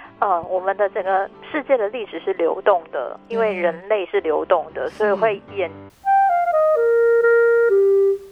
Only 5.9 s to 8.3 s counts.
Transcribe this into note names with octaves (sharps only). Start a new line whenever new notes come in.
G5
F5
F5
D#5
A#4
A#4
G4